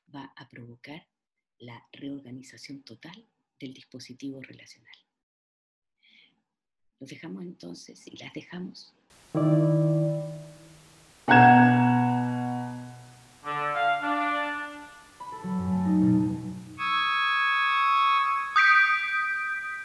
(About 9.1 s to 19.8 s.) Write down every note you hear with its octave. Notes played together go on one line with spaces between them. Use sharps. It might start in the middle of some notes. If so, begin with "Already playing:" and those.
D#3 E4 D5
B2 F#5 A#5 G#6 E7
D3
F5
D4
B5
A4
F#3
F#2
A3
D#4
B2
C#6 D#6 E6 G#6
D#6 G6 B6 D7